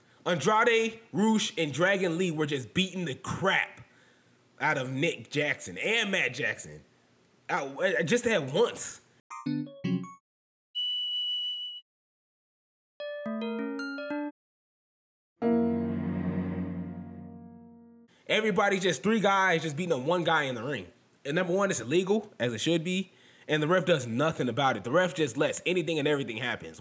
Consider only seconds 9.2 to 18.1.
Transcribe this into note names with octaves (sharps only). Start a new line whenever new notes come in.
A#5 C6 D6 D#6
D3 B3 D4
C#5
C3 F3 F#3 C#4
C#6
F#7
D5
A3
A#4
C#4
F6
D5
D4
F#2 D#3 F3 A#3 E4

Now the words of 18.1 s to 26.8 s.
Everybody just three guys just beating up one guy in the ring. Number one, it's illegal, as it should be. And the ref does nothing about it. The ref just lets anything and everything happens.